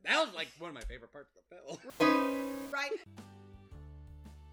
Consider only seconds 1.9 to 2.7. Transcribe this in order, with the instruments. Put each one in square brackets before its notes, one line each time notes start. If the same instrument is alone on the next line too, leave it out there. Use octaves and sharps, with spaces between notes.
[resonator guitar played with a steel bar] C#4 D#4 B4 C5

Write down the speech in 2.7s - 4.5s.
right